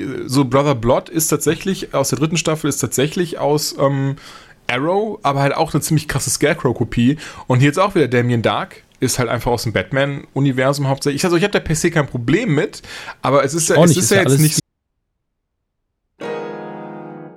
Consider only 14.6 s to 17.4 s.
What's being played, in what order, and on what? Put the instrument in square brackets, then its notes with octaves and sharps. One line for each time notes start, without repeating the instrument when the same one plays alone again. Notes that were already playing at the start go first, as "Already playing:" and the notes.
[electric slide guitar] D#3 F3 B3 [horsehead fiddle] G#3 [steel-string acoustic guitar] G#4 A#4 C#5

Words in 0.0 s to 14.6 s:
so Brother Blood ist tatsächlich aus der dritten Staffel ist tatsächlich aus ähm, Arrow, aber halt auch eine ziemlich krasse Scarecrow-Kopie. Und hier jetzt auch wieder Damien Dark ist halt einfach aus dem Batman-Universum hauptsächlich. Also ich habe da per se kein Problem mit, aber es ist, ja, es ist, ja jetzt nicht DC.